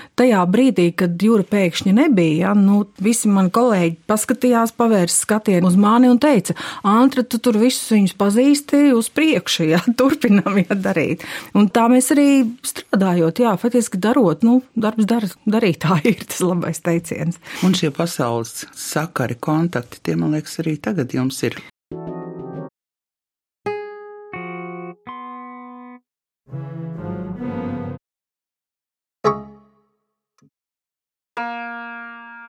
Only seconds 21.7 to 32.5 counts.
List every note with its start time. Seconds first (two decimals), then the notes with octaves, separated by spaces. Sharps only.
21.92 E3 D4 E4 F#4 A4
22.07 F3 C4 D#4 F#4 A4 D#5
22.22 G4
22.39 C#3 C4 G4
22.53 D#3 G3 C4 A4 A#4 C#5
23.66 G#4
24.33 F3 F#4
25.07 B3 C6
26.49 C#3 E3
26.95 G#1 G#2 F3 F#3
27.37 G2 C#3 F3 A#3 B3
29.25 C#2 G#3 G#4 E5 A#5 C#6
31.37 A#3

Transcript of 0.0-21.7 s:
tajā brīdī, kad jūra pēkšņi nebija, ja, nu, visi mani kolēģi paskatījās, pavērs skatienu uz mani un teica, Antra, tu tur visus viņus pazīsti, uz priekšu, jā, turpinām jā, darīt. Un tā mēs arī strādājot, jā, faktiski darot, nu, darbs dar, darītāji ir tas labais teiciens. Un šie pasaules sakari, kontakti, tie, man liekas, arī tagad jums ir.